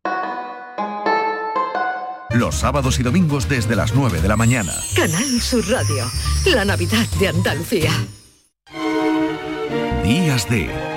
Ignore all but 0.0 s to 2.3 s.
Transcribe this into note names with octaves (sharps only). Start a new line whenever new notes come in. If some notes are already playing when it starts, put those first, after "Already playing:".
F#4
B3
G#3
A4
C5
F#5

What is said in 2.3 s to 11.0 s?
Los sábados y domingos desde las 9 de la mañana. Canal Sur Radio, la Navidad de Andalucía. Días de